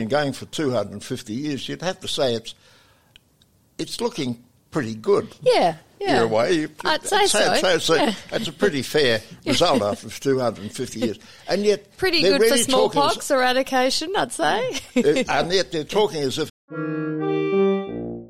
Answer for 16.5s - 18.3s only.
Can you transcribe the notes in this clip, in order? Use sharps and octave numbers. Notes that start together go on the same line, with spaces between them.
D#3 E3 C#4
G4
G3
A#1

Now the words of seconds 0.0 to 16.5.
been going for 250 years. You'd have to say it's it's looking pretty good. Yeah, yeah. In a way. I'd say, so. so. so yeah. That's a pretty fair result after 250 years. And yet... Pretty good really for smallpox eradication, I'd say. and yet they're talking as if